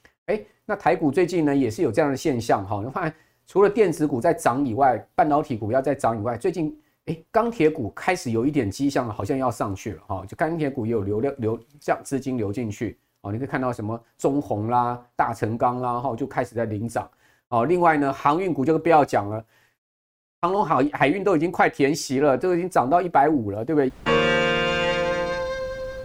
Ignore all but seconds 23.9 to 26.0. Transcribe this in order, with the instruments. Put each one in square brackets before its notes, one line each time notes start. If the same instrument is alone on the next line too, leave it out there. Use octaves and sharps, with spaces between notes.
[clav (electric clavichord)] D#2 C#5 [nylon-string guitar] D#3 [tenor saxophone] F3 [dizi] C5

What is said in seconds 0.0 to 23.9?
哎，那台股最近呢也是有这样的现象哈。你发现除了电子股在涨以外，半导体股要再涨以外，最近。哎，钢铁股开始有一点迹象了，好像要上去了哈。就钢铁股也有流量流这样资金流进去哦。你可以看到什么中鸿啦、大成钢啦，哈，就开始在领涨哦。另外呢，航运股就不要讲了，长隆海海运都已经快填席了，都已经涨到一百五了，对不对？